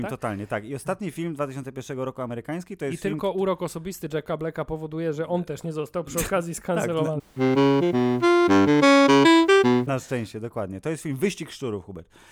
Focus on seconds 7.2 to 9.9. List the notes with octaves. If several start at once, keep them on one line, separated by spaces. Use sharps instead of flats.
C3
C#3
F3
B2
F4
G2
D3
C#4
C#3
E4
G4
B2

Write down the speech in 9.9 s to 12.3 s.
na szczęście, dokładnie. To jest film Wyścig Szczurów, Hubert,